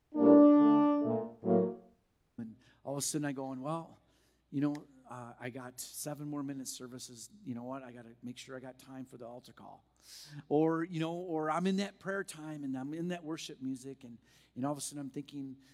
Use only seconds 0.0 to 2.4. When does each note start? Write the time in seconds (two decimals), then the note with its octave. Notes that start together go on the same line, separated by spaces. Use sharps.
0.15 A2 G3 A#3 D4
0.57 D3 A3
1.00 A#2 A3
1.42 A2 F#3 A#3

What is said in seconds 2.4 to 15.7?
And all of a sudden I going, well, you know, uh, I got seven more minutes services. You know what? I got to make sure I got time for the altar call. Or, you know, or I'm in that prayer time and I'm in that worship music. And, and all of a sudden I'm thinking